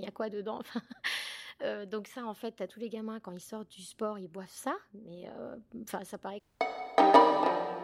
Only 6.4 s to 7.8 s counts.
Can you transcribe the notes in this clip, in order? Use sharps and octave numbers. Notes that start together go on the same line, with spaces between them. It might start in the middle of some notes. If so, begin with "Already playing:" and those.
F#5
G3 D#4 G5
D#3 D5 B5
F3 F#3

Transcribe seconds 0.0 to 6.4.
y a quoi dedans? Euh, donc ça, en fait, à tous les gamins, quand ils sortent du sport, ils boivent ça. Mais euh, enfin, ça paraît